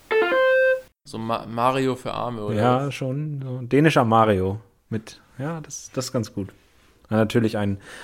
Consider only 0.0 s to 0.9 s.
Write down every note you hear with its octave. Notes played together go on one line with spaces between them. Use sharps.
A4
F4
C5